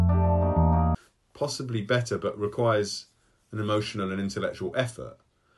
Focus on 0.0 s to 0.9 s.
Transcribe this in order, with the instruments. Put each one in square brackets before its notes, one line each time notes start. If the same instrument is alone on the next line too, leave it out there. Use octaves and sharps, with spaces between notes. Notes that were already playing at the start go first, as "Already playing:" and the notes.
Already playing: [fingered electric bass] F2 [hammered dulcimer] A3
[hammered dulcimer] D4 G4
F3
A#3 D#4 F#4
[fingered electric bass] E2 [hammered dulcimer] F3
[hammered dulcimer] A#3 D#4 F#4